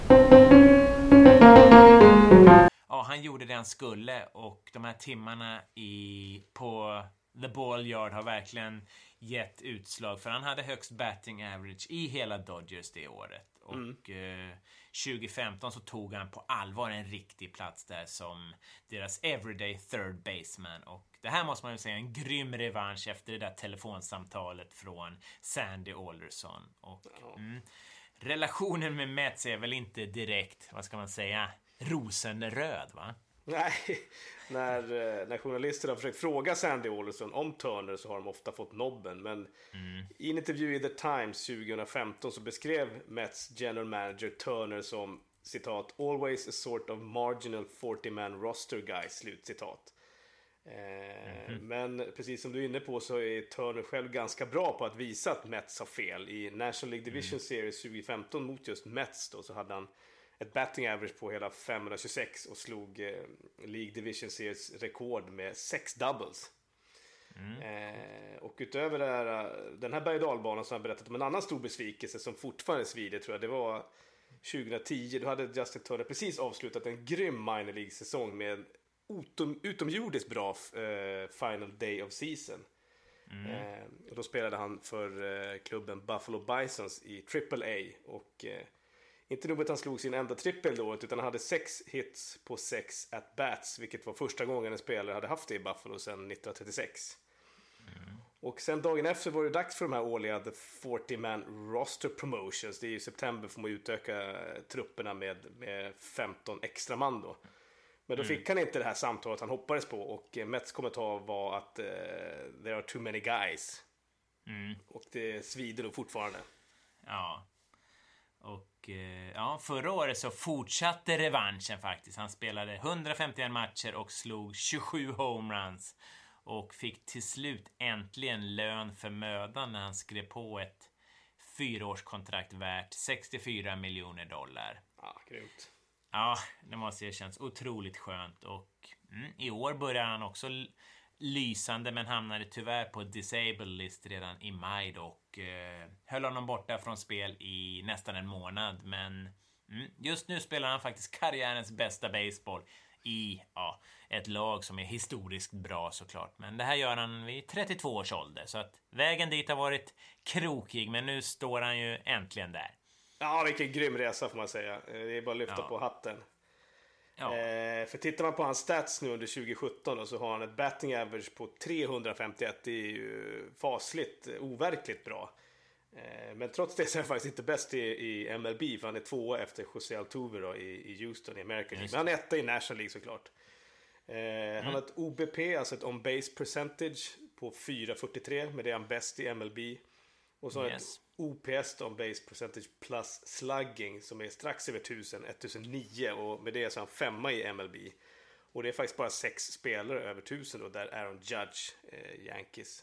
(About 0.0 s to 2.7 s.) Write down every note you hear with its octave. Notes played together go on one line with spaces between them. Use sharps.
C4
C4
C#4
C#4
C4
A#3
C4
A#3
G#3
F#3
F3